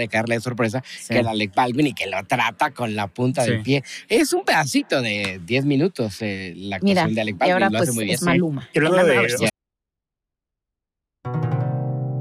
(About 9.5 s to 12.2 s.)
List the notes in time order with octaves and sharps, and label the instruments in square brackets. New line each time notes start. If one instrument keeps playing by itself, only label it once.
[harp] B2
D#3
A#2
C3
G3